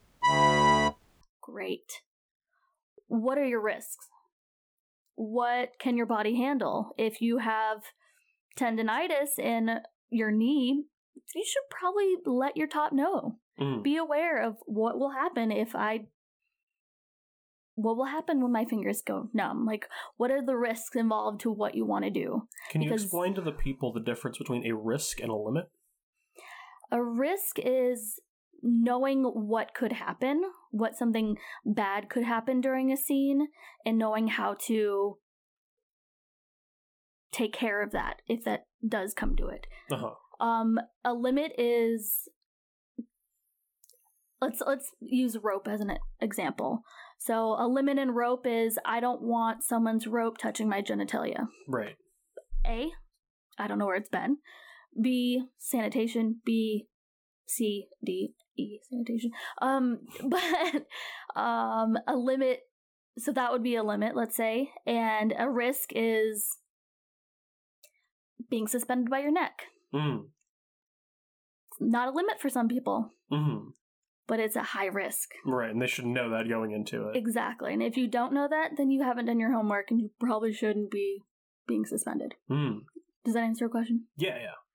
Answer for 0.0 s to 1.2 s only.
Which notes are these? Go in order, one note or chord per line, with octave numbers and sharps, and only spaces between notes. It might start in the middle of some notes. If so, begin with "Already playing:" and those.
D2 B5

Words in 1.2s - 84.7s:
great. What are your risks? What can your body handle? If you have tendonitis in your knee, you should probably let your top know. Mm. Be aware of what will happen if I. What will happen when my fingers go numb? Like, what are the risks involved to what you want to do? Can you explain to the people the difference between a risk and a limit? A risk is knowing what could happen, what something bad could happen during a scene, and knowing how to take care of that if that does come to it. Uh-huh. Um, a limit is let's let's use rope as an example. So a limit in rope is I don't want someone's rope touching my genitalia. Right. A, I don't know where it's been. B, sanitation. B, C, D, E, sanitation. Um, but um, a limit. So that would be a limit, let's say, and a risk is being suspended by your neck. Mm. Not a limit for some people, hmm but it's a high risk. Right, and they should know that going into it. Exactly. And if you don't know that, then you haven't done your homework and you probably shouldn't be being suspended. Mm. Does that answer your question? Yeah, yeah.